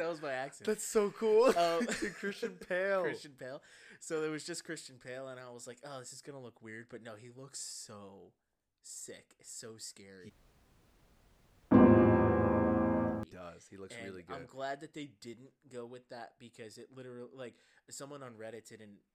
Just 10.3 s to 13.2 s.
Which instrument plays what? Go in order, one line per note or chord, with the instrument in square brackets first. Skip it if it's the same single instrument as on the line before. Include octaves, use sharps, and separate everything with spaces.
[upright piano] A1 E2 G#2 F3 G3 C4